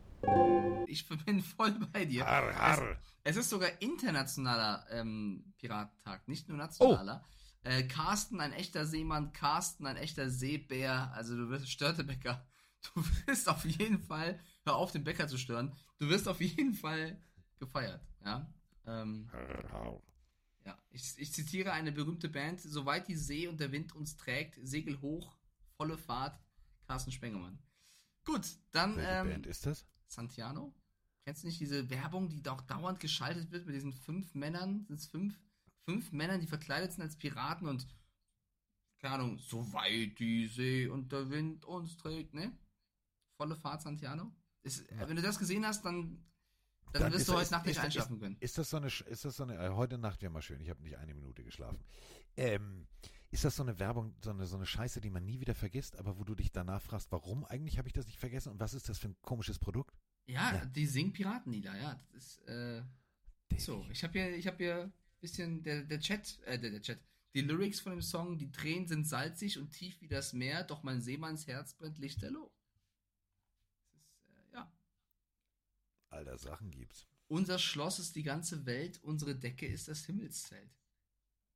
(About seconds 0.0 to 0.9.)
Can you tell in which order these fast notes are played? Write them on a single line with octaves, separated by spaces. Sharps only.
C#5 G5 C5 F4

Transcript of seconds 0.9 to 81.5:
Ich bin voll bei dir. Harr, harr. Es, es ist sogar internationaler ähm, Piratentag, nicht nur nationaler. Oh. Äh, Carsten, ein echter Seemann, Carsten, ein echter Seebär. Also du wirst Störtebecker. Du wirst auf jeden Fall, hör auf, den Bäcker zu stören. Du wirst auf jeden Fall gefeiert. Ja. Ähm, ja, ich, ich zitiere eine berühmte Band, soweit die See und der Wind uns trägt, Segel hoch, volle Fahrt, Carsten Spengemann. Gut, dann Welche ähm, Band ist das? Santiano. Kennst du nicht diese Werbung, die doch dauernd geschaltet wird mit diesen fünf Männern? Sind es fünf, fünf Männern, die verkleidet sind als Piraten und keine Ahnung, soweit die See und der Wind uns trägt, ne? Volle Fahrt Santiano. Ist, Wenn du das gesehen hast, dann, dann, Dann wirst ist- du heute ist- Nacht nicht einschlafen können. Ist das so eine, ist das so eine, äh, heute Nacht wäre mal schön, ich habe nicht eine Minute geschlafen. Ähm, ist das so eine Werbung, so eine, so eine Scheiße, die man nie wieder vergisst, aber wo du dich danach fragst, warum eigentlich habe ich das nicht vergessen und was ist das für ein komisches Produkt? Ja, Ja. die singen Piratenlieder, ja. Das ist, äh, so. Ich habe hier, ich habe hier ein bisschen der, der Chat, äh, der, der Chat. Die Lyrics von dem Song, die Tränen sind salzig und tief wie das Meer, doch mein Seemannsherz brennt lichterloh. Das ist, äh, ja. Alter, Sachen gibt's. Unser Schloss ist die ganze Welt, unsere Decke ist das Himmelszelt.